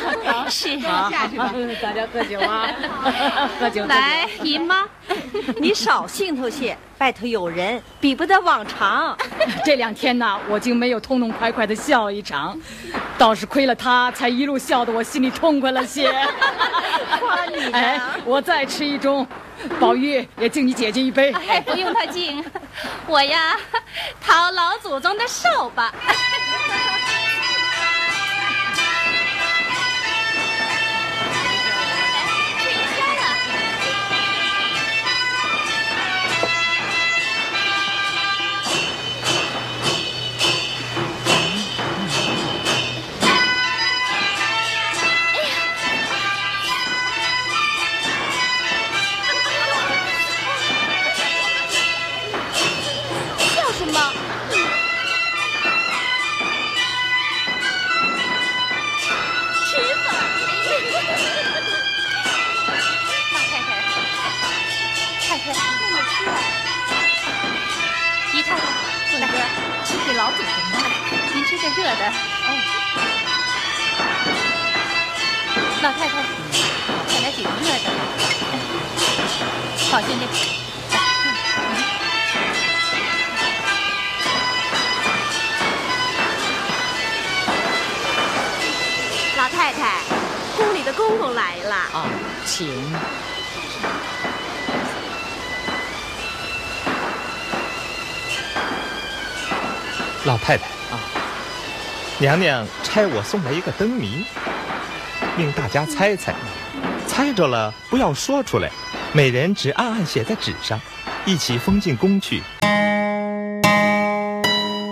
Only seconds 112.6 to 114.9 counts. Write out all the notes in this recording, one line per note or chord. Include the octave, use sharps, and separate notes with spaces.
G#3
G#3
B5